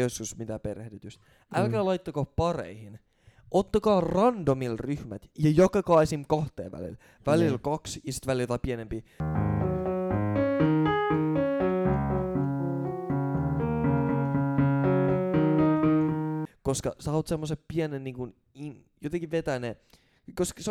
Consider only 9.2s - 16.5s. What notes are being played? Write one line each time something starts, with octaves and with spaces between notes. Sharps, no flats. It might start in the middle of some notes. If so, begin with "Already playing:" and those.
Already playing: D#2
G#2
F#3
F#3
G#2
C#4
D#3
G#4
D#3
C#4
F#3
C#2
F#3
C#3
F3
F#4
C#3
D#2
A#3
C#3
C#3
C#3
C#3
F#3
F#3
D#3
D#4
D#3
D#3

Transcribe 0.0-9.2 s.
joskus mitään perehdytystä, älkää Mm. laittako pareihin. Ottakaa randomilla ryhmät ja jakakaa esim. kahteen välillä. Välillä Niin. kaksi ja sitten välillä jotain pienempi.